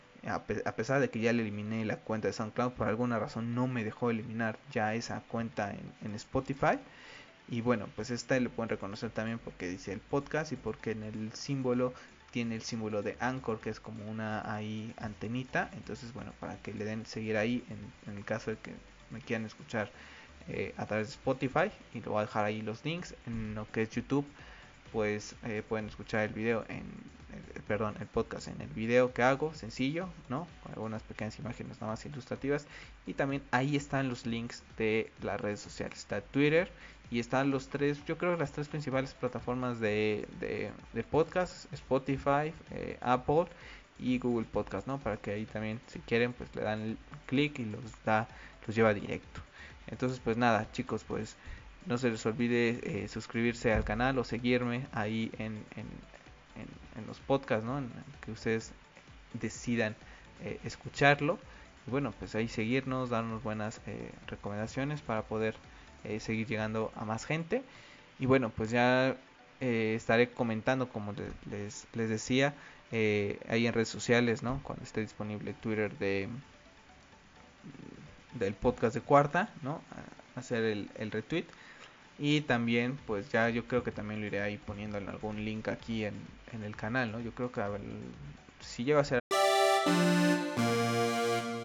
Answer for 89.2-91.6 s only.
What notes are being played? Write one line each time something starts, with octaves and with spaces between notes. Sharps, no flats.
G4 D5 E5
F3 D4
A#2 A#3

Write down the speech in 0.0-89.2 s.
a, pesar de que ya le eliminé la cuenta de SoundCloud, por alguna razón no me dejó eliminar ya esa cuenta en, Spotify. Y bueno, pues esta le pueden reconocer también porque dice el podcast y porque en el símbolo tiene el símbolo de Anchor, que es como una ahí antenita. Entonces, bueno, para que le den seguir ahí en, en el caso de que me quieran escuchar eh, a través de Spotify. Y lo voy a dejar ahí los links en lo que es YouTube pues eh, pueden escuchar el video en el, perdón el podcast en el video que hago sencillo no con algunas pequeñas imágenes nada más ilustrativas. Y también ahí están los links de las redes sociales. Está Twitter y están los tres yo creo que las tres principales plataformas de, de, podcast. Spotify eh, Apple y Google Podcast no para que ahí también si quieren pues le dan clic y los da los lleva directo. Entonces pues nada chicos pues no se les olvide eh, suscribirse al canal o seguirme ahí en, en, los podcasts, ¿no? En, que ustedes decidan eh, escucharlo. Y bueno, pues ahí seguirnos, darnos buenas eh, recomendaciones para poder seguir llegando a más gente. Y bueno, pues ya estaré comentando, como les, les decía, ahí en redes sociales, ¿no? Cuando esté disponible Twitter de del podcast de cuarta, ¿no? hacer el, el retweet y también, pues ya yo creo que también lo iré ahí poniendo en algún link aquí en, en el canal, ¿no? Yo creo que si llega a ser